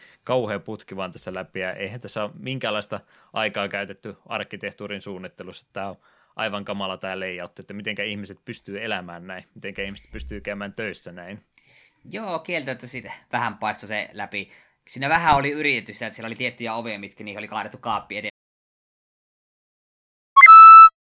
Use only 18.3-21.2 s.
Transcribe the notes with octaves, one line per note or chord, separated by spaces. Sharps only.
C#6
C7
E6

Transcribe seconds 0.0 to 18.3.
kauhea putki vaan tässä läpi, ja eihän tässä ole minkäänlaista aikaa käytetty arkkitehtuurin suunnittelussa. Tämä on aivan kamala tämä layout, että miten ihmiset pystyy elämään näin, miten ihmiset pystyy käymään töissä näin. Joo, kieltämättä siitä vähän paistoi se läpi. Siinä vähän oli yritystä, että siellä oli tiettyjä ovia, mitkä niihin oli kaadettu kaappi eteen,